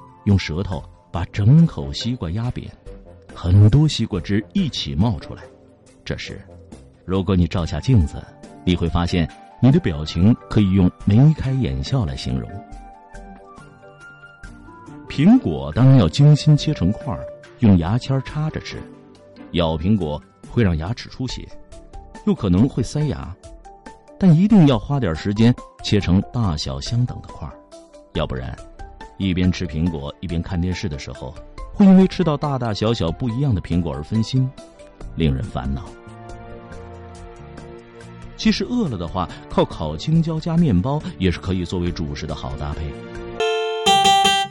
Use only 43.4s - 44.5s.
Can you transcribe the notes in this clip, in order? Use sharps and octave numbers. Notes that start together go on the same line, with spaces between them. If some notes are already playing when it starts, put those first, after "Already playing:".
Already playing: F4 A4
G4
G4
G4